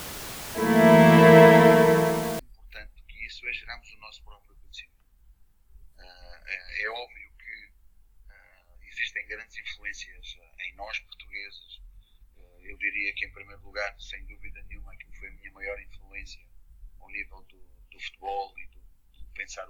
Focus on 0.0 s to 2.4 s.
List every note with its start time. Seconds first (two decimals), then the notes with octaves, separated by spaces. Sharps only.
0.58 E3 F#3 A3 A#3 E4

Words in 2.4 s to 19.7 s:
importante que é gerarmos o nosso próprio conhecimento. Uh, é, é, óbvio que uh, existem grandes influências uh, em nós, portugueses. eu diria que, em primeiro lugar, sem dúvida nenhuma, aquilo foi a minha maior influência ao nível do, do futebol e do, de pensar